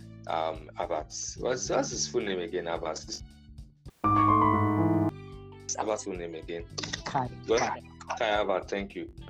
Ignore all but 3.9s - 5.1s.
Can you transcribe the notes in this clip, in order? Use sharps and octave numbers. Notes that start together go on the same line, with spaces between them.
G#2 D6
C#6
A3 C6
B5
G#2
E3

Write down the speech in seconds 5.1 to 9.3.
Abbas' full name again? Kai, Kai. Kai Havertz, thank you.